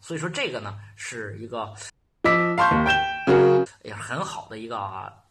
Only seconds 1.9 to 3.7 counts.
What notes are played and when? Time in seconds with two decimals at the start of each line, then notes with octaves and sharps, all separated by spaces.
2.24 F3 D#5 D6 E6 B6
2.58 F5 A5 C6 C#6 G6
2.71 D#2
2.86 G5 G6 E7 G7
3.27 C#3 F#3 C#4 F#4 G#4 A#4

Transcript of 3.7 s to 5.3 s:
也很好的一个